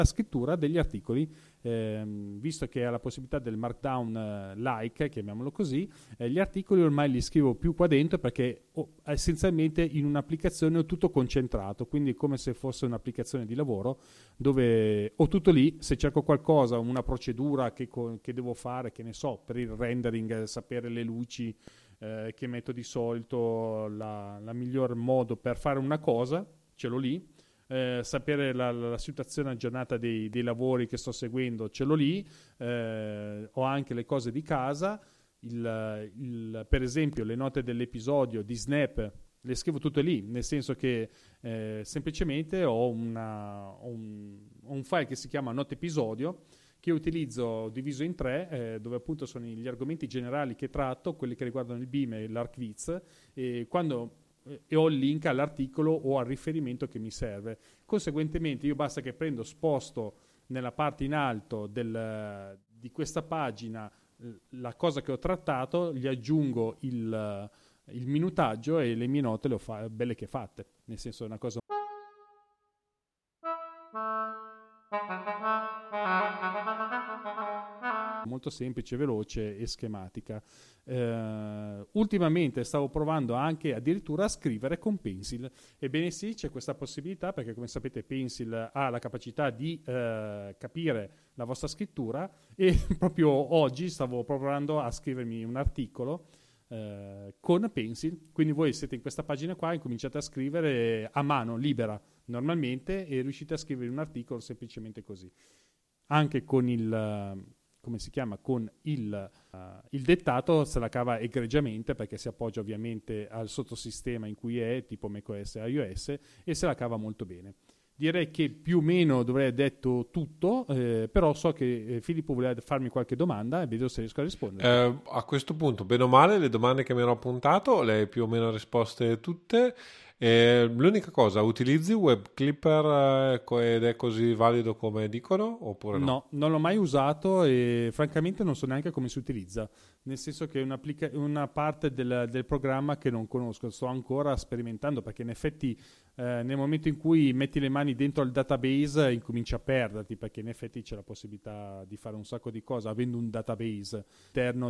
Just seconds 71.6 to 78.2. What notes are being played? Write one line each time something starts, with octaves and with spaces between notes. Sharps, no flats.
G#4
E4
A3
G#3
F#3
G#3
A3
G#3
F#3
G#3
F#3
G#3
A3
A3
B3
A3
G#3
A3
G#3
B3
A3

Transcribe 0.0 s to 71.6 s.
scrittura degli articoli, ehm, visto che ha la possibilità del markdown eh, like, chiamiamolo così, eh, gli articoli ormai li scrivo più qua dentro perché ho, essenzialmente in un'applicazione ho tutto concentrato, quindi come se fosse un'applicazione di lavoro dove ho tutto lì, se cerco qualcosa, una procedura che, che devo fare, che ne so, per il rendering, sapere le luci, eh, che metto di solito, la, la miglior modo per fare una cosa, ce l'ho lì. Eh, sapere la, la, situazione aggiornata dei, dei, lavori che sto seguendo, ce l'ho lì, eh, ho anche le cose di casa, il, il, per esempio le note dell'episodio di Snap le scrivo tutte lì, nel senso che eh, semplicemente ho, una, ho, un, ho, un, file che si chiama note episodio che utilizzo diviso in tre, eh, dove appunto sono gli argomenti generali che tratto, quelli che riguardano il BIM e l'ArcViz, e quando eh, e ho il link all'articolo o al riferimento che mi serve. Conseguentemente io basta che prendo, sposto nella parte in alto del, di questa pagina la cosa che ho trattato, gli aggiungo il, il minutaggio e le mie note le ho fa- belle che fatte, nel senso è una cosa